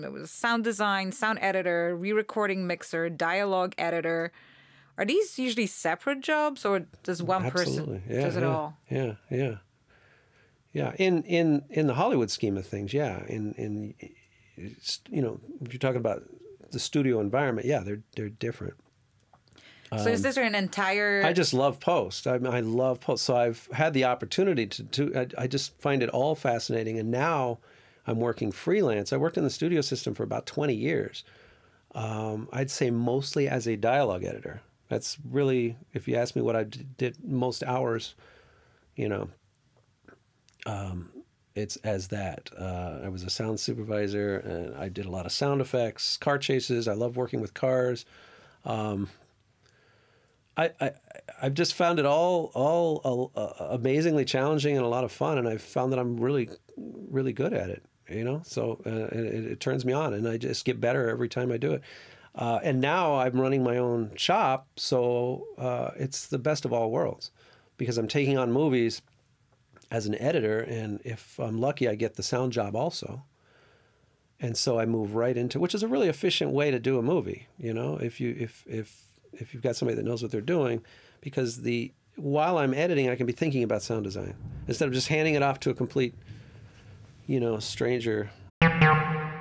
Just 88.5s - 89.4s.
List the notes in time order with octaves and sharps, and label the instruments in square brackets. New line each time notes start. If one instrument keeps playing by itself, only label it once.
[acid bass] E3
D#3